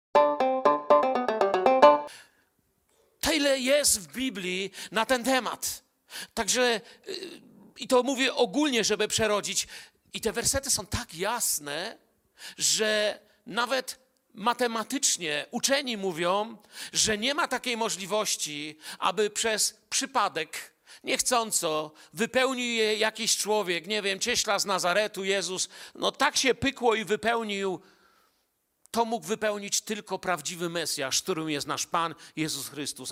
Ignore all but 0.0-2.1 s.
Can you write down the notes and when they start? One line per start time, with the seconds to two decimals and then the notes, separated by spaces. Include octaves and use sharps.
0.15 D3 D4
0.40 C4
0.65 D3 D4
0.90 D3 D4
1.03 C4
1.15 B3
1.28 A3
1.41 G3
1.54 F#3
1.66 C4
1.82 D3 D4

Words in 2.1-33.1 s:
Tyle jest w Biblii na ten temat. Także, y, i to mówię ogólnie, żeby przerodzić, i te wersety są tak jasne, że nawet matematycznie uczeni mówią, że nie ma takiej możliwości, aby przez przypadek, niechcąco, wypełnił je jakiś człowiek, nie wiem, cieśla z Nazaretu, Jezus, no tak się pykło i wypełnił. To mógł wypełnić tylko prawdziwy Mesjasz, którym jest nasz Pan Jezus Chrystus.